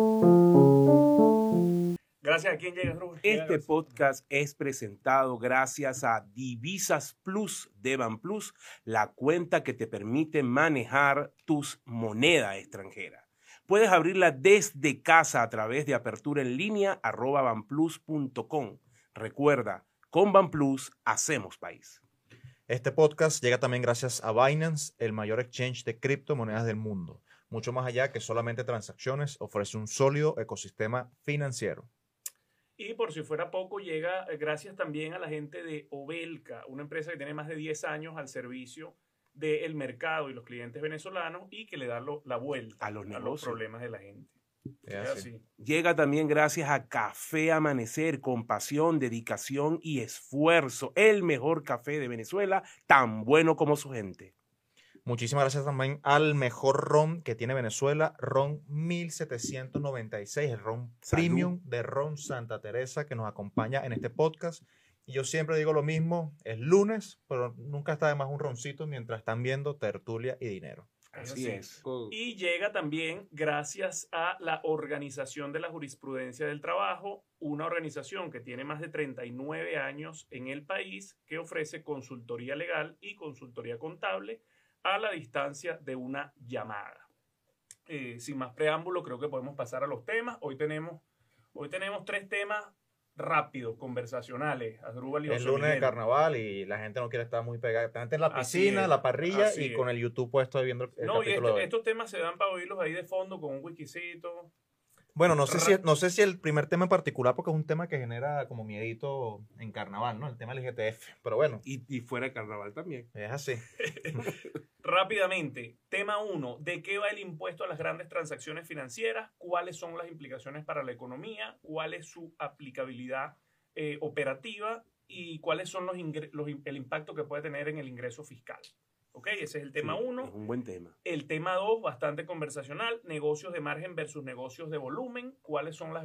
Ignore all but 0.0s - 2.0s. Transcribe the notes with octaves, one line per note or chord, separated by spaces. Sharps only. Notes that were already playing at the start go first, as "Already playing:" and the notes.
Already playing: A3
F3
C#3
D4
A3
F3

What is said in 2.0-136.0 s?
Gracias a quién llega Asdrúbal. Este podcast es presentado gracias a Divisas Plus de Ban Plus, la cuenta que te permite manejar tus monedas extranjeras. Puedes abrirla desde casa a través de apertura en línea arroba banplus.com. Recuerda, con Banplus hacemos país. Este podcast llega también gracias a Binance, el mayor exchange de criptomonedas del mundo. Mucho más allá que solamente transacciones, ofrece un sólido ecosistema financiero. Y por si fuera poco, llega eh, gracias también a la gente de Obelca, una empresa que tiene más de 10 años al servicio del mercado y los clientes venezolanos y que le da lo- la vuelta A los problemas de la gente. Llega también gracias a Café Amanecer, con pasión, dedicación y esfuerzo. El mejor café de Venezuela, tan bueno como su gente. Muchísimas gracias también al mejor ron que tiene Venezuela, ron 1796, el ron Salud. premium de ron Santa Teresa que nos acompaña en este podcast. Y yo siempre digo lo mismo, es lunes, pero nunca está de más un roncito mientras están viendo tertulia y dinero. Así así. es. Y llega también gracias a la Organización de la Jurisprudencia del Trabajo, una organización que tiene más de 39 años en el país, que ofrece consultoría legal y consultoría contable a la distancia de una llamada. Eh, sin más preámbulo, creo que podemos pasar a los temas. Hoy tenemos, hoy tenemos tres temas rápidos, conversacionales. Y Es José lunes de carnaval y la gente no quiere estar muy pegada. La gente en la piscina, la parrilla y es. con el YouTube puesto viendo el, el No, y este- de estos temas se dan para oírlos ahí de fondo con un wikisito. Bueno, no sé, si, no sé si el primer tema en particular, porque es un tema que genera como miedito en carnaval, ¿no? El tema del IGTF. Pero bueno, Y, y fuera de carnaval también. es así. Rápidamente, tema 1, ¿de qué va el impuesto a las grandes transacciones financieras? ¿Cuáles son las implicaciones para la economía? ¿Cuál es su aplicabilidad eh, operativa? ¿Y cuáles son los, los el impacto que puede tener en el ingreso fiscal? ¿Ok? Ese es el tema Sí, 1. Es un buen tema. El tema 2, bastante conversacional, negocios de margen versus negocios de volumen, cuáles son las